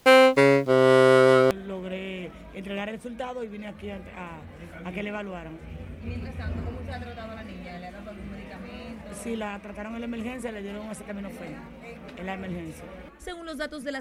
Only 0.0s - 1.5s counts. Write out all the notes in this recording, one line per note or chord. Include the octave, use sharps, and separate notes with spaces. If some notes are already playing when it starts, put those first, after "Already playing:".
C4
C#3
C3